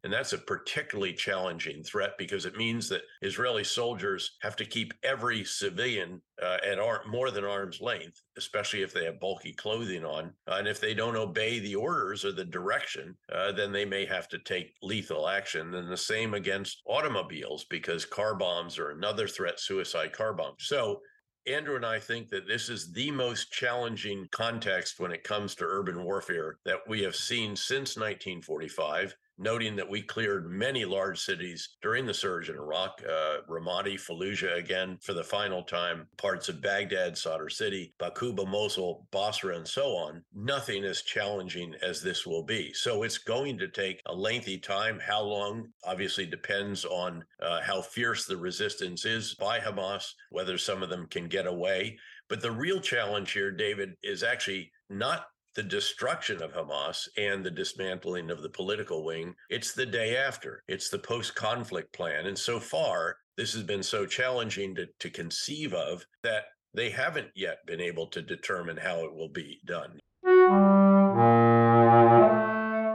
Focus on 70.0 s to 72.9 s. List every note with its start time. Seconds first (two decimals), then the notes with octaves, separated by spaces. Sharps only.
70.26 F#4
70.49 G3
71.11 A#2
72.18 A3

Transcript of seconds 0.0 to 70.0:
And that's a particularly challenging threat because it means that Israeli soldiers have to keep every civilian uh, at ar- more than arm's length, especially if they have bulky clothing on. Uh, and if they don't obey the orders or the direction, uh, then they may have to take lethal action. And the same against automobiles because car bombs are another threat, suicide car. So Andrew and I think that this is the most challenging context when it comes to urban warfare that we have seen since 1945 noting that we cleared many large cities during the surge in Iraq, uh, Ramadi, Fallujah again for the final time, parts of Baghdad, Sadr City, Bakuba, Mosul, Basra, and so on. Nothing as challenging as this will be. So it's going to take a lengthy time. How long obviously depends on uh, how fierce the resistance is by Hamas, whether some of them can get away. But the real challenge here, David, is actually not the destruction of Hamas and the dismantling of the political wing. It's the day after, it's the post conflict plan. And so far, this has been so challenging to, to conceive of that they haven't yet been able to determine how it will be done.